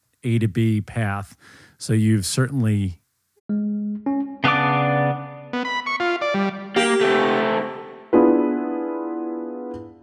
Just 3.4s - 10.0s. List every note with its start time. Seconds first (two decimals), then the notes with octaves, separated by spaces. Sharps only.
3.49 G#3
4.06 C#4
4.44 C#3 B3 D4 D5 D6
5.53 B3
5.65 B5
5.86 C#6
6.00 F4
6.21 D5
6.34 G3
6.76 A#3 G4
7.01 A3 C4
8.13 B3 D4 E4 F4 G#4 B4